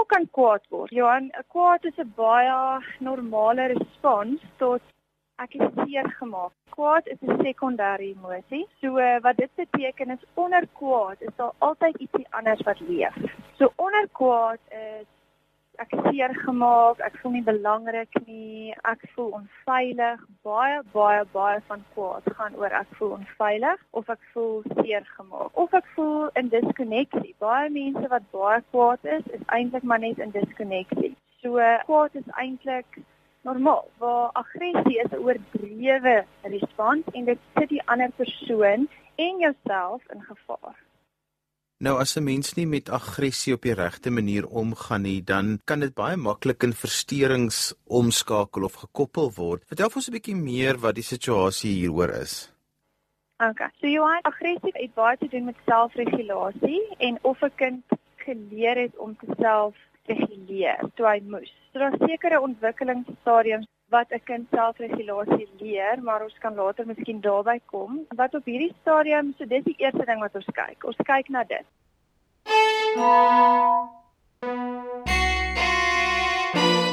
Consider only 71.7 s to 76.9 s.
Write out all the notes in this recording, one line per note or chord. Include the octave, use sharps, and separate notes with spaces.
A4
B3 F5 A#5 B5
B3
C2 F#4 C7 C#7
F4 F#4
F3 A#3 D4 B4 B5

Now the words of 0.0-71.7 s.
kan kwaad word. Johan, kwaad is 'n baie normale respons tot ek is seer gemaak. Kwaad is 'n sekondêre emosie. So uh, wat dit beteken is onder kwaad is daar altyd ietsie anders wat leef. So onder kwaad is ek seer gemaak, ek voel nie belangrik nie, ek voel onveilig. Baie baie baie van kwaad gaan oor ek voel onveilig of ek voel seer gemaak of ek voel in diskonneksie. Baie mense wat baie kwaad is, is eintlik maar net in diskonneksie. So kwaad is eintlik normaal. Waar aggressie is 'n oordrewe respons en dit sit die ander persoon en jouself in gevaar. Nou as 'n mens nie met aggressie op die regte manier omgaan nie, dan kan dit baie maklik in versteurings omskakel of gekoppel word. Vertel ons 'n bietjie meer wat die situasie hieroor is. Okay. So jy het aggressie het baie te doen met selfregulasie en of 'n kind geleer het om te self reguleer toe hy moes. So daar sekere ontwikkelingsstadiums wat 'n kind selfregulasie leer, maar ons kan later miskien daarby kom. Wat op hierdie stadium, so dis die eerste ding wat ons kyk. Ons kyk na dit.